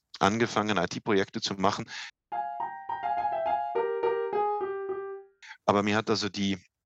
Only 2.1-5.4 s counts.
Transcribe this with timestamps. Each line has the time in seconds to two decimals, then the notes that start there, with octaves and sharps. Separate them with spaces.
2.32 F5 G#5
2.60 G5 A#5
2.89 G5 A#5
3.03 F5 G#5
3.17 F5 G#5
3.32 E5 G5
3.46 F5 G#5
3.75 G4 A#4
4.03 G4 A#4
4.33 G#4
4.61 G4
4.89 G4